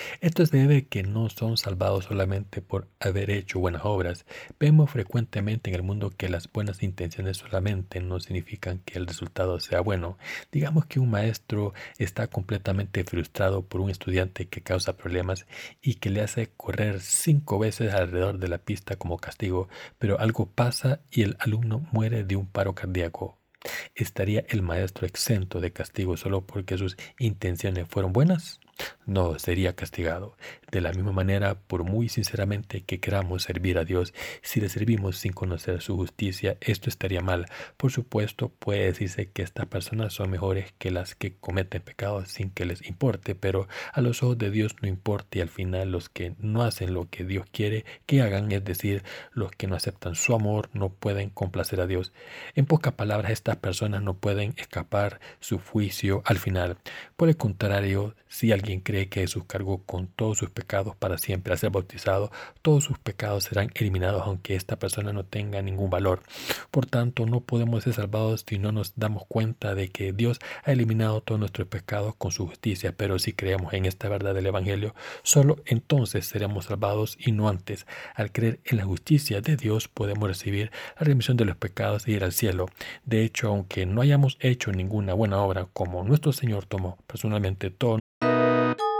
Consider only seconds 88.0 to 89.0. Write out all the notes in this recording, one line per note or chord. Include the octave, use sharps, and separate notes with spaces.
B2 D#4 A#4 B4 E5
A4 G#5 D#6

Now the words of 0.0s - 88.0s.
Esto se debe que no son salvados solamente por haber hecho buenas obras. Vemos frecuentemente en el mundo que las buenas intenciones solamente no significan que el resultado sea bueno. Digamos que un maestro está completamente frustrado por un estudiante que causa problemas y que le hace correr cinco veces alrededor de la pista como castigo, pero algo pasa y el alumno muere de un paro cardíaco. ¿Estaría el maestro exento de castigo solo porque sus intenciones fueron buenas? No sería castigado. De la misma manera, por muy sinceramente que queramos servir a Dios, si le servimos sin conocer su justicia, esto estaría mal. Por supuesto, puede decirse que estas personas son mejores que las que cometen pecados sin que les importe, pero a los ojos de Dios no importa y al final los que no hacen lo que Dios quiere que hagan, es decir, los que no aceptan su amor, no pueden complacer a Dios. En pocas palabras, estas personas no pueden escapar su juicio al final. Por el contrario, si alguien quien que Jesús cargó con todos sus pecados para siempre al ser bautizado, todos sus pecados serán eliminados aunque esta persona no tenga ningún valor. Por tanto, no podemos ser salvados si no nos damos cuenta de que Dios ha eliminado todos nuestros pecados con su justicia, pero si creemos en esta verdad del Evangelio, solo entonces seremos salvados y no antes. Al creer en la justicia de Dios podemos recibir la remisión de los pecados y ir al cielo. De hecho, aunque no hayamos hecho ninguna buena obra, como nuestro Señor tomó personalmente todos